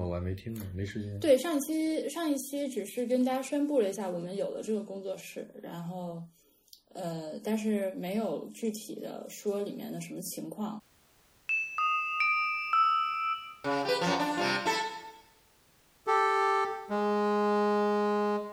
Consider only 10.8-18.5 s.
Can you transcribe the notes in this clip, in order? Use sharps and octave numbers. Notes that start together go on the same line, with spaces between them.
E7
D#6
D7
E6
C#3
G4 B4
F#2 F3
D4
C3 G3 F4
E4 A4
G4 A4
G#3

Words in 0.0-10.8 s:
我还没听呢，没时间。对，上一期上一期只是跟大家宣布了一下我们有了这个工作室，然后。呃，但是没有具体的说里面的什么情况。